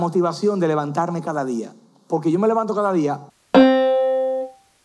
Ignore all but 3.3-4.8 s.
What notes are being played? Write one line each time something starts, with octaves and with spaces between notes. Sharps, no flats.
C4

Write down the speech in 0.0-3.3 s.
motivación de levantarme cada día. Porque yo me levanto cada día